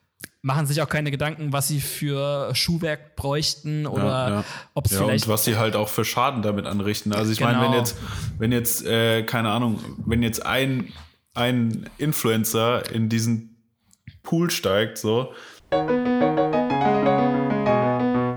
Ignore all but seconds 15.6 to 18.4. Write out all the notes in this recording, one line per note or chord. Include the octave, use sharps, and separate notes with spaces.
D#3 C#5 F#5
B3 B4
B3
D#3 C#5 F#5
D#3 C#5 F#5
B3 D#5 G#5
C#3 G#5
G#3 F#5
D#5
C#3 C#5 F#5
B3
C#3
G#3
B2 D#5 G#5
B3
B3
B2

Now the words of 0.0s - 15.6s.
machen sich auch keine Gedanken, was sie für Schuhwerk bräuchten oder ja, ja. ob es ja, vielleicht und was sie halt auch für Schaden damit anrichten. Also ich meine, Genau. wenn jetzt, wenn jetzt, äh, keine Ahnung, wenn jetzt ein, ein Influencer in diesen Pool steigt, so,